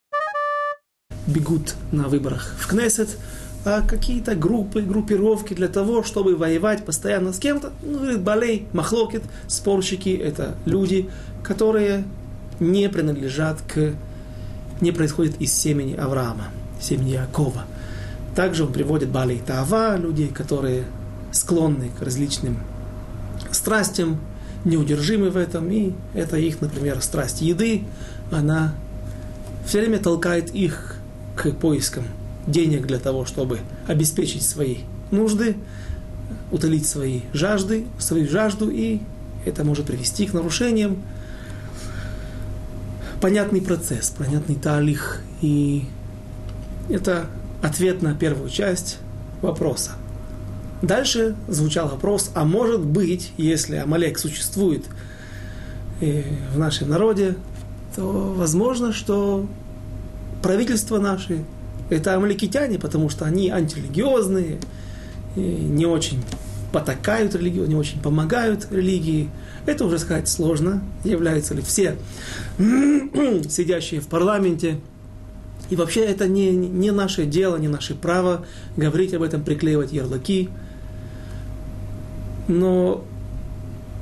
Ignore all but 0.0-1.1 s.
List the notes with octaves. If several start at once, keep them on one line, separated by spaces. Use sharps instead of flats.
D5
D#5
G#5
D5